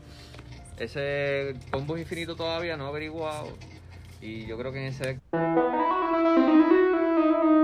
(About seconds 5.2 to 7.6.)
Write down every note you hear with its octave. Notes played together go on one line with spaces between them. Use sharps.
E3
B3
D#4
E4
F#4
E4
E4
E4
C4
D#4
E4
F#4
E4
D#4
E4
D#4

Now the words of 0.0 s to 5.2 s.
Ese combo infinito todavía no he averiguado y yo creo que en ese deck